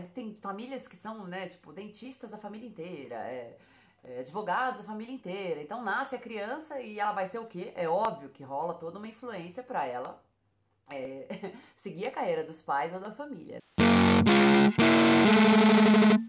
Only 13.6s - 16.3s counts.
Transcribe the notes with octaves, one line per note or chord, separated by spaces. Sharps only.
F#2 A#3
G#3 F4
A#3 E4
G#3 A3